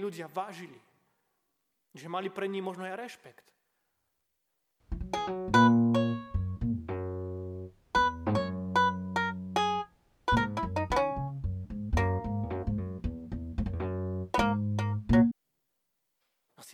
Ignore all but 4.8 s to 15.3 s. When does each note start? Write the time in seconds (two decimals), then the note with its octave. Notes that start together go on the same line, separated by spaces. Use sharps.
4.92 E3
5.01 F#3
5.13 E3 G#4
5.27 F#3
5.48 G#2
5.53 A#2 B4
5.94 C#5
6.34 F#2
6.61 A#2
6.77 E2
6.88 F#2
7.95 E2 B4
8.26 G#2
8.35 F#2 C#5
8.76 B4
9.16 A#4
9.56 G#4
10.28 B4
10.32 A#2
10.37 G#2 A#4
10.57 E4
10.63 F#2
10.76 D#4
10.90 D#3 B3
10.96 C#4
11.16 C#3
11.44 F#2
11.70 G#2
11.93 E2
11.97 F#2 A#3
12.24 G#2
12.43 E2
12.50 F#2
12.67 G#2
12.78 F#2
13.04 E2
13.32 E2
13.58 G#2
13.66 F#2
13.73 E2
13.80 F#2
14.34 B3
14.38 G#2 A#3
14.79 A#3
15.09 A#2 F#3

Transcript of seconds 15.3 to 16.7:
Asi